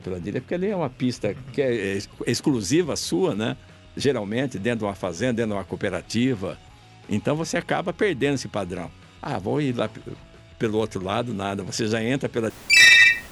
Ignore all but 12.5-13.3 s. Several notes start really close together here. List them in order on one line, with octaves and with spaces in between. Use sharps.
D7 E7 B6 A#6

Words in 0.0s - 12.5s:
pela direita, porque ali é uma pista que é exclusiva sua, né? Geralmente dentro de uma fazenda, dentro de uma cooperativa. Então você acaba perdendo esse padrão. Ah, vou ir lá pelo outro lado, nada. Você já entra pela